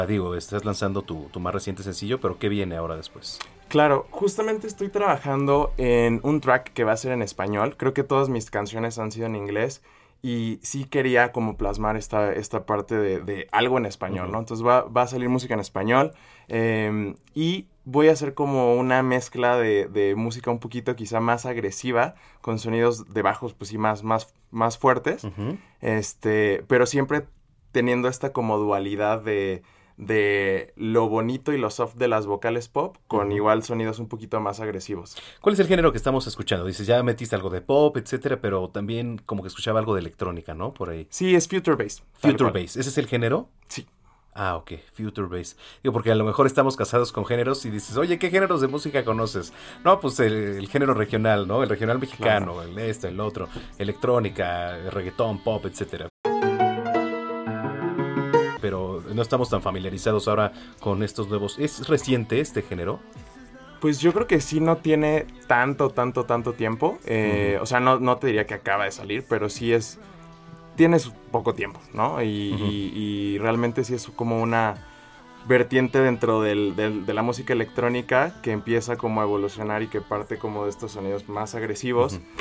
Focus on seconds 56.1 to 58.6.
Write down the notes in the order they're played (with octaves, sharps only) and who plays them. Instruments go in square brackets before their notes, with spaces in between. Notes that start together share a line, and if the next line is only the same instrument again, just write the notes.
[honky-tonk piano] A#3 G#4 G#5
A2 G4 G5
A2 F#4 F#5
A#3
F5
A#3 E4 E5
A#3
A#3
A2
C#3
F3
C#3
C#3
C#3 A#4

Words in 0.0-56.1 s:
Digo, estás lanzando tu, tu más reciente sencillo, pero ¿qué viene ahora después? Claro, justamente estoy trabajando en un track que va a ser en español. Creo que todas mis canciones han sido en inglés y sí quería como plasmar esta, esta parte de, de algo en español. ¿no? Entonces va, va a salir música en español eh, y voy a hacer como una mezcla de, de música un poquito quizá más agresiva con sonidos de bajos pues sí más, más, más fuertes, este, pero siempre teniendo esta como dualidad de, de lo bonito y lo soft de las vocales pop con igual sonidos un poquito más agresivos. ¿Cuál es el género que estamos escuchando? Dices, ya metiste algo de pop, etcétera, pero también como que escuchaba algo de electrónica, ¿no? Por ahí. Sí, es Future Bass. Future. Bass, ¿ese es el género? Sí. Ah, ok, Future Bass. Digo, porque a lo mejor estamos casados con géneros y dices, oye, ¿qué géneros de música conoces? No, pues el, el género regional, ¿no? El regional mexicano, el este, el otro, electrónica, el reggaetón, pop, etcétera.